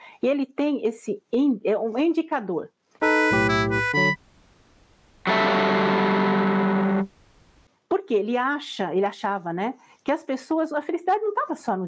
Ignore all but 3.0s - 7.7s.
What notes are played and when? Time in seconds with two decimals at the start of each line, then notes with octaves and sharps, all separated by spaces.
3.02 D#4 A4 B4
3.31 B1 A2 G4
3.49 E4
3.71 B4
3.94 D3 F#3 B5
5.27 F#3 G3 A4 E5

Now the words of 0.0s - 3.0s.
e ele tem esse é um indicador